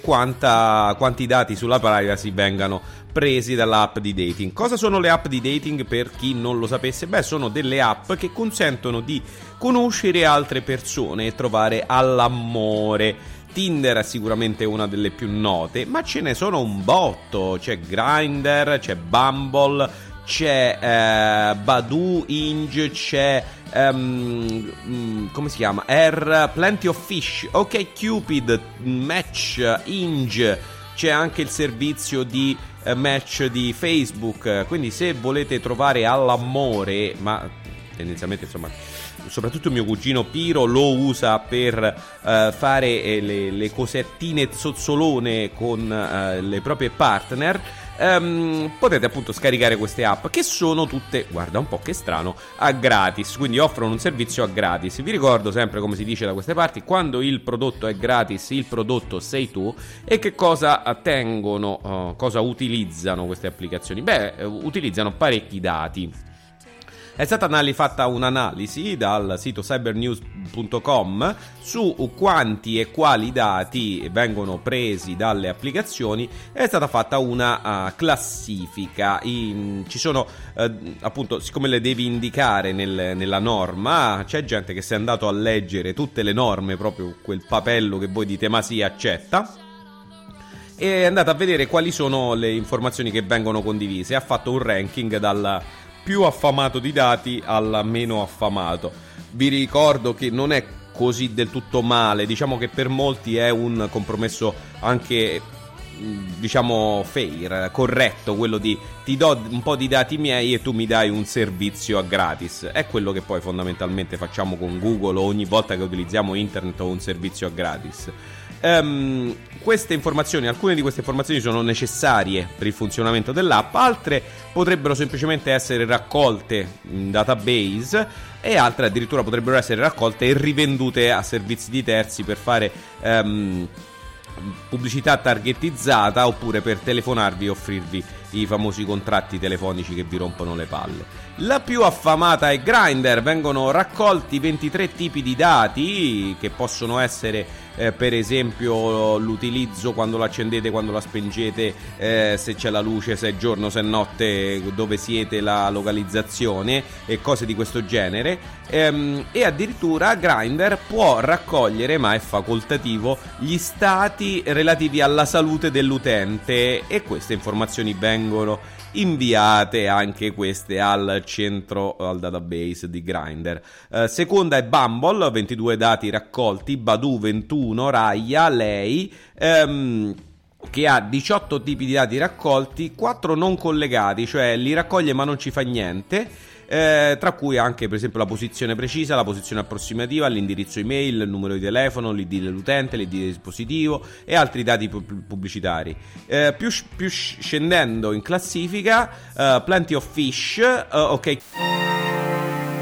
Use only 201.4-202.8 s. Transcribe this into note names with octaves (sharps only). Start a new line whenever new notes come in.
D3 F3 C4 A#5